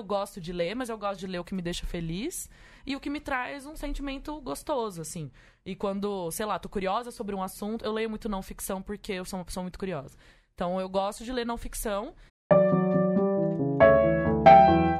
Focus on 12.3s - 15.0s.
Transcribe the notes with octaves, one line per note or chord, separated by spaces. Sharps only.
F#3 D5
F#3
F#3
G3
E3
C#3
D2 C#5 E5
E3
D2
F#3 E5 G5
E2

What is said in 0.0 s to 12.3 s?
Eu gosto de ler, mas eu gosto de ler o que me deixa feliz e o que me traz um sentimento gostoso, assim. E quando, sei lá, tô curiosa sobre um assunto, eu leio muito não ficção porque eu sou uma pessoa muito curiosa. Então eu gosto de ler não ficção,